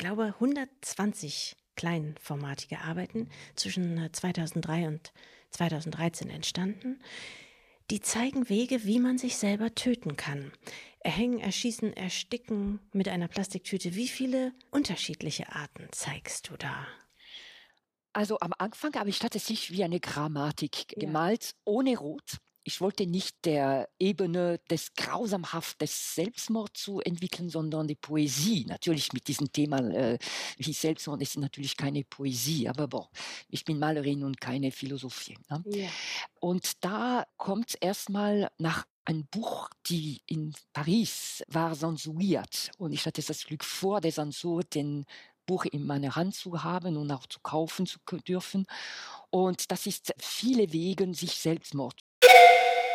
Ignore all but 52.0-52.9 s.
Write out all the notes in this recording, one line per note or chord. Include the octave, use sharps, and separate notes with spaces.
B4
F#5
F5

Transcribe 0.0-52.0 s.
glaube 120 kleinformatige Arbeiten zwischen 2003 und 2013 entstanden. Die zeigen Wege, wie man sich selber töten kann. Erhängen, erschießen, ersticken mit einer Plastiktüte. Wie viele unterschiedliche Arten zeigst du da? Also am Anfang habe ich tatsächlich wie eine Grammatik ja. gemalt, ohne Rot. Ich wollte nicht der Ebene des Grausamhaft des Selbstmords zu entwickeln, sondern die Poesie. Natürlich mit diesem Thema äh, wie Selbstmord ist natürlich keine Poesie, aber bon, ich bin Malerin und keine Philosophie. Ne? Ja. Und da kommt erstmal nach ein Buch, die in Paris war zensuriert. Und ich hatte das Glück vor der Zensur, den Buch in meiner Hand zu haben und auch zu kaufen zu dürfen. Und das ist viele Wege, sich Selbstmord